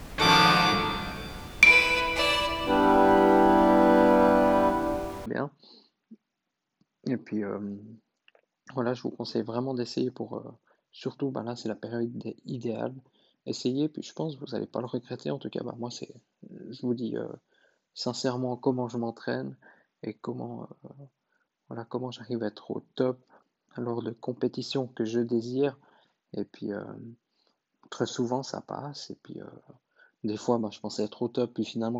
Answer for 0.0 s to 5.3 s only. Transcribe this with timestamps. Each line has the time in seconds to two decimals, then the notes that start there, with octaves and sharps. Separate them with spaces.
0.20 G#2 D#3 F3 C#4 F#4 A4 D6
1.63 E4 B4 D7
2.15 E4 D5
2.67 G3 B3 D4 E4 G4 B4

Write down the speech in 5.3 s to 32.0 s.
bien. Et puis, euh, voilà, je vous conseille vraiment d'essayer pour euh, Surtout, bah là, c'est la période idéale. Essayez, puis je pense que vous n'allez pas le regretter. En tout cas, bah, moi, c'est, je vous dis sincèrement comment je m'entraîne et comment, euh, voilà, comment j'arrive à être au top lors de compétitions que je désire. Et puis, euh, très souvent, ça passe. Et puis, des fois, bah, je pensais être au top, puis finalement,